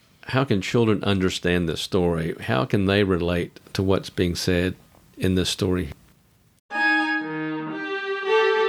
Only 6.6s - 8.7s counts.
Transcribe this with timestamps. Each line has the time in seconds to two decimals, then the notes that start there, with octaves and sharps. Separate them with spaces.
6.72 D#4 G#5
7.22 D#3
7.70 G4
8.25 G4 A4